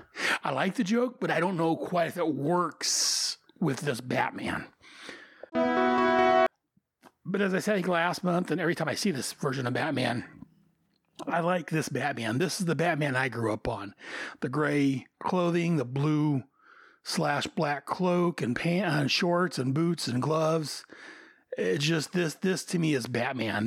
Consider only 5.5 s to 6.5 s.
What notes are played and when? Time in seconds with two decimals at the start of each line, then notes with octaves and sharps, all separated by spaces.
5.55 B3 E4
5.77 F#4
5.98 F#4
6.19 F#4